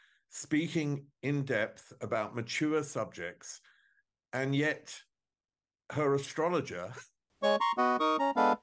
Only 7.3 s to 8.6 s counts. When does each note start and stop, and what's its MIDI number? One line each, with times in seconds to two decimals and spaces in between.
7.43 7.56 56
7.43 7.56 73
7.43 7.56 85
7.60 7.72 82
7.60 7.72 84
7.60 7.72 85
7.78 7.97 59
7.78 7.97 66
7.78 7.97 75
7.78 7.97 78
8.00 8.17 63
8.00 8.17 70
8.00 8.17 85
8.00 8.17 87
8.19 8.31 61
8.19 8.31 82
8.36 8.53 56
8.36 8.53 59
8.36 8.53 62
8.36 8.53 69
8.36 8.53 71
8.36 8.53 77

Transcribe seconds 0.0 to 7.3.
speaking in depth about mature subjects. And yet her astrologer